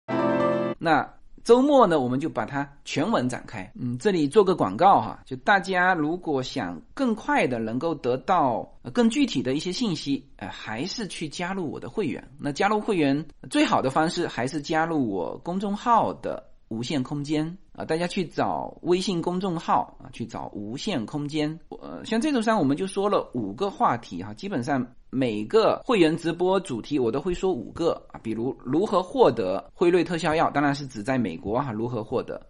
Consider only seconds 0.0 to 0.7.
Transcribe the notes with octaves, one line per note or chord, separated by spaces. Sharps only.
C3 F3 A3 C4 E4 E5
D5
C5
D5